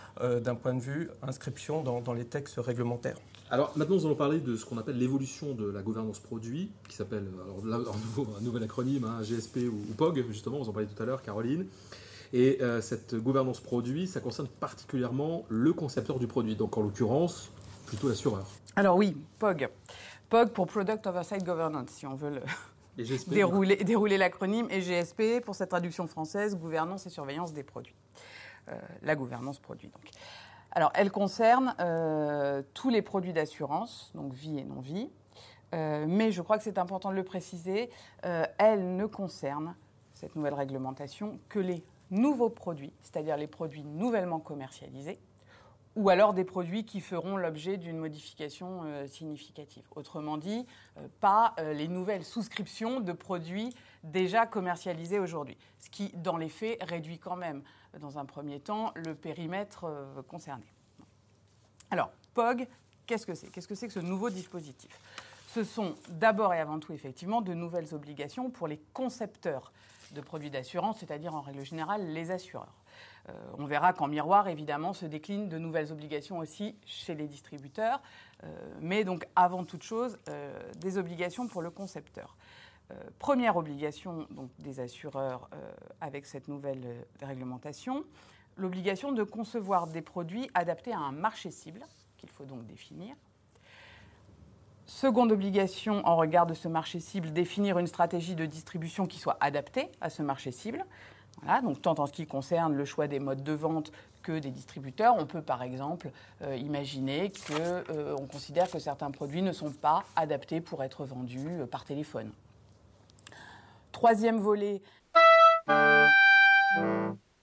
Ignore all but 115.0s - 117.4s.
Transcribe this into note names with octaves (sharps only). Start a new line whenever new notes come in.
E5
D3 A3 D4 G5
A2 E3 G3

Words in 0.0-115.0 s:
euh, d'un point de vue inscription dans, les textes réglementaires. Alors maintenant, nous allons parler de ce qu'on appelle l'évolution de la gouvernance produit, qui s'appelle, alors un nouvel acronyme, hein, GSP ou, Justement, vous en parliez tout à l'heure, Caroline. Et euh, cette gouvernance produit, ça concerne particulièrement le concepteur du produit, donc en l'occurrence, plutôt l'assureur. Alors oui, POG. POG pour Product Oversight Governance, si on veut le... dérouler, dérouler l'acronyme, et GSP pour cette traduction française, gouvernance et surveillance des produits. Euh, la gouvernance produit, donc. Alors, elle concerne euh, tous les produits d'assurance, donc vie et non-vie. Euh, mais je crois que c'est important de le préciser, elle ne concerne, cette nouvelle réglementation, que les nouveaux produits, c'est-à-dire les produits nouvellement commercialisés, ou alors des produits qui feront l'objet d'une modification euh, significative. Autrement dit, euh, pas euh, les nouvelles souscriptions de produits déjà commercialisés aujourd'hui, ce qui, dans les faits, réduit quand même, dans un premier temps, le périmètre concerné. Alors, POG, qu'est-ce que c'est? Qu'est-ce que c'est que ce nouveau dispositif? Ce sont d'abord et avant tout, effectivement, de nouvelles obligations pour les concepteurs de produits d'assurance, c'est-à-dire en règle générale les assureurs. Euh, on verra qu'en miroir, évidemment, se déclinent de nouvelles obligations aussi chez les distributeurs, euh, mais donc avant toute chose, euh, des obligations pour le concepteur. première obligation donc, des assureurs avec cette nouvelle réglementation, l'obligation de concevoir des produits adaptés à un marché cible, qu'il faut donc définir. Seconde obligation en regard de ce marché cible, définir une stratégie de distribution qui soit adaptée à ce marché cible donc tant en ce qui concerne le choix des modes de vente que des distributeurs, on peut par exemple euh, imaginer qu'on euh, considère que certains produits ne sont pas adaptés pour être vendus euh, par téléphone. Troisième volet,